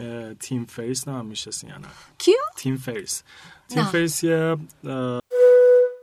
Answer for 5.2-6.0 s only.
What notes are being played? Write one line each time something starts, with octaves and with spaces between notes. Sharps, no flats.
B4